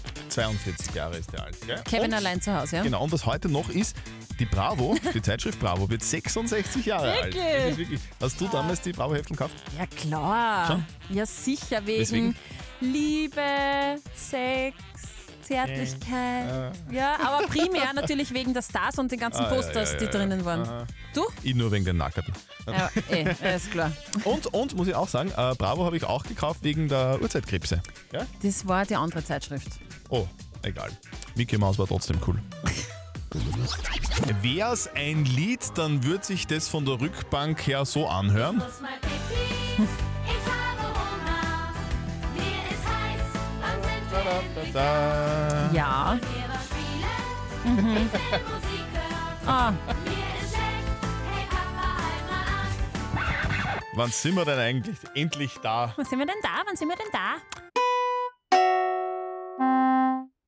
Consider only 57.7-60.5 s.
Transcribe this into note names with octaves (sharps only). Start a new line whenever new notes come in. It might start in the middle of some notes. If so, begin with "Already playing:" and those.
B4
F#4 C#5 E5
C4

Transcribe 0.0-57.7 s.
42 Jahre ist der alt. Gell? Kevin und, allein zu Hause, ja? Genau, und was heute noch ist, die Bravo, die Zeitschrift Bravo, wird 66 Jahre alt. Wirklich? Das ist wirklich, hast du damals die Bravo-Heftel gekauft? Ja, klar. Schon? Ja, sicher. Wegen Weswegen? Liebe, Sex, Zärtlichkeit. Ja, aber primär natürlich wegen der Stars und den ganzen Ah, ja, Posters, ja, die ja, drinnen ja. waren. Aha. Du? Ich nur wegen den Nackerten. Ja, eh, ist klar. Und, und muss ich auch sagen, äh, Bravo habe ich auch gekauft wegen der Uhrzeitkrebse. Ja? Das war die andere Zeitschrift. Oh, egal. Mickey Mouse war trotzdem cool. Wär's ein Lied, dann würde sich das von der Rückbank her so anhören. Ja. Mhm. Ah, Wann sind wir denn eigentlich endlich da? wann sind wir denn da? Wann sind wir denn da?